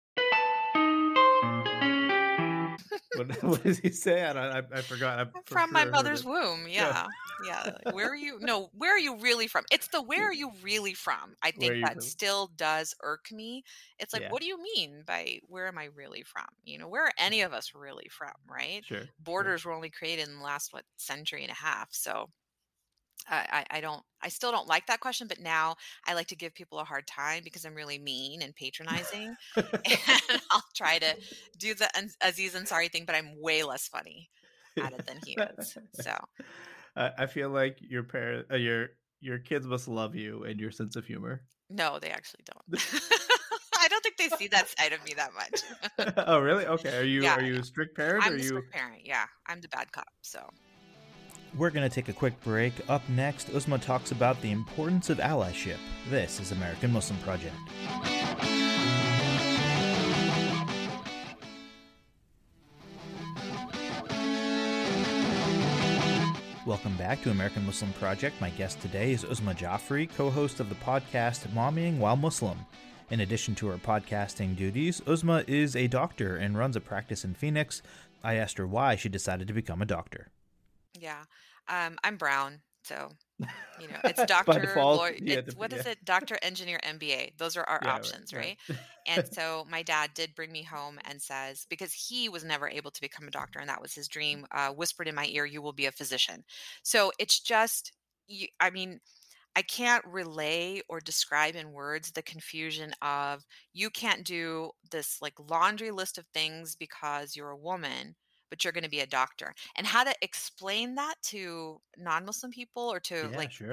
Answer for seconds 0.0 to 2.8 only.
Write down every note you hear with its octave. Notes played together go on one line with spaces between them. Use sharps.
B4
A5
D#4
C5
A#2
G#4
C#4
G4
E3